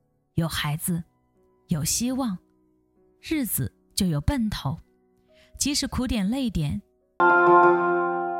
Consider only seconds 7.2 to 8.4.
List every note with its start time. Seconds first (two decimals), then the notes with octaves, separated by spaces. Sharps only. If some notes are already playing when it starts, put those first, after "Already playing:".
Already playing: F3 C4 F5 G5 A5
7.29 F4
7.46 F3
7.63 F3